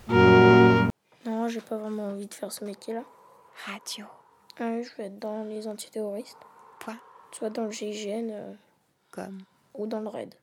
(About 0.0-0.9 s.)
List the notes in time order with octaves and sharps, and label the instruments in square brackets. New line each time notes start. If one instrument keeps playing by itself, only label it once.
[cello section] F#2 A#2 G3 [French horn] F#4 [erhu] A#4